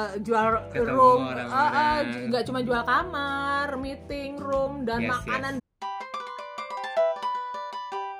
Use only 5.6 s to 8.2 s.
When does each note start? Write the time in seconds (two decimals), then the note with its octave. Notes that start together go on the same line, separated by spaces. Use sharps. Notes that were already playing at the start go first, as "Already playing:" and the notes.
5.82 G4 B5
6.00 C5 C6
6.14 D6
6.20 B4
6.27 C6
6.38 D5
6.58 C5 D6
6.70 B5
6.77 G4
6.84 A5
6.97 B4 E5
7.16 D5
7.22 B5
7.35 B4
7.54 D5
7.73 D5 B5
7.92 G4 B5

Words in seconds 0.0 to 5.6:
jual Ketemu room orang-orang. ah, ah, ju- nggak cuma jual kamar meeting room dan Yes, makanan yes.